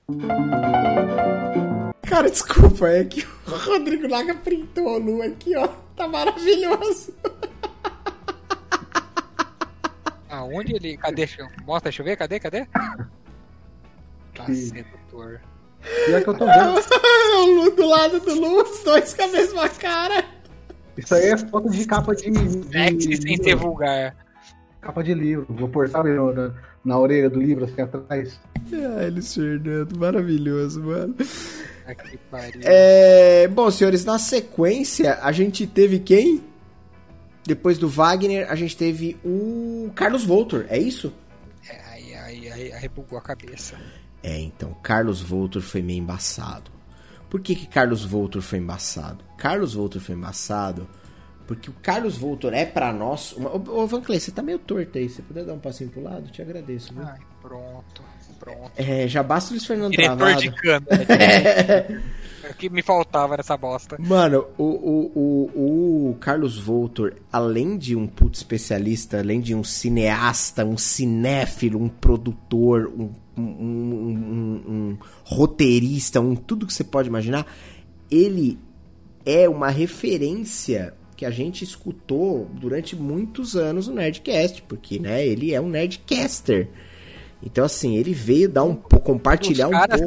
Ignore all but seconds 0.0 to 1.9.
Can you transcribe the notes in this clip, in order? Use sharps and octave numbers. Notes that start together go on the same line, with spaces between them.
D3
A3
F5
D3
B2 F5
B2 F5
F#5
A3 F5
F#3 D5
B3
F5
F#3
B3
F3
A2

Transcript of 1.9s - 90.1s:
Cara, desculpa, é que o Rodrigo Laga printou a lua aqui, ó. Tá maravilhoso. Aonde ele. Cadê? Mostra, deixa eu ver, cadê? Cadê? Tá que... sedutor. E é que eu tô vendo. o Lu do lado do Lu, os dois com a mesma cara. Isso aí é foto de capa de. de... sem ser vulgar. Capa de livro. Vou pôr, sabe, na, na orelha do livro, assim atrás. Ah, eles Fernando, maravilhoso, mano. É, bom, senhores, na sequência, a gente teve quem? Depois do Wagner, a gente teve o Carlos Voltor, é isso? É, aí, aí, aí, aí rebugou a cabeça. É, então, Carlos Voltor foi meio embaçado. Por que, que Carlos Voltor foi embaçado? Carlos Voltor foi embaçado porque o Carlos Voltor é para nós. Uma... Ô, Van Clay, você tá meio torto aí. Você puder dar um passinho pro lado? Te agradeço, viu? Ai, pronto, pronto. É, já basta o Luiz Fernando Diretor travado. de câmera. o que me faltava nessa bosta. Mano, o, o, o, o Carlos Voltor, além de um puto especialista, além de um cineasta, um cinéfilo, um produtor, um, um, um, um roteirista, um tudo que você pode imaginar, ele é uma referência que a gente escutou durante muitos anos no Nerdcast, porque né, ele é um Nerdcaster. Então, assim, ele veio dar um compartilhar um pouco.